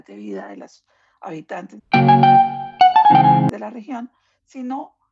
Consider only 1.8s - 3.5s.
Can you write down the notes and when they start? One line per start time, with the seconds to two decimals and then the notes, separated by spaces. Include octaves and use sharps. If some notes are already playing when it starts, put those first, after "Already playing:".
1.94 C#3 F#3 A#3 G5
2.08 G#5
2.23 G5
2.81 F#5
2.96 A5
3.05 G#5
3.10 C#3 E3 G#3 C4 D#4 G5
3.24 G#5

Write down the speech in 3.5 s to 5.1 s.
de la región, sino